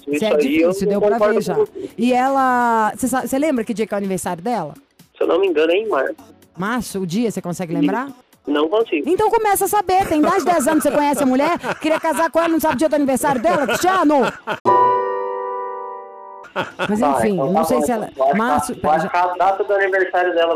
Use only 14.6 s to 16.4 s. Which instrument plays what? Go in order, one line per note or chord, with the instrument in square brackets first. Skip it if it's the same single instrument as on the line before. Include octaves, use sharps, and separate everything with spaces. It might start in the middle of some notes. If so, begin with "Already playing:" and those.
[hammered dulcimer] G4 A#4 B4 D5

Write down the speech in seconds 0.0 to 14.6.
Você Isso é difícil, eu deu pra ver já. E ela. Você lembra que dia que é o aniversário dela? Se eu não me engano, é em março. Março, o dia, você consegue lembrar? Não consigo. Então começa a saber, tem mais de 10 anos que você conhece a mulher, queria casar com ela, não sabe o dia do aniversário dela, Cristiano!